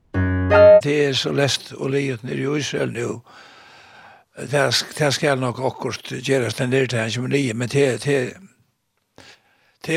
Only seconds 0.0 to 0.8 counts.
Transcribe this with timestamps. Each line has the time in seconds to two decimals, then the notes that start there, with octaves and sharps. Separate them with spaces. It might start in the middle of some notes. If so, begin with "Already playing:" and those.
0.14 F#2
0.50 G#4 D#5 F#5 A5 F6